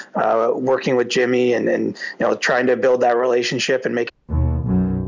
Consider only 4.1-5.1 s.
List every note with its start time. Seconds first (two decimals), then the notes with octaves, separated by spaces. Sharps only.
4.29 D#2 B2
4.67 B1 F#2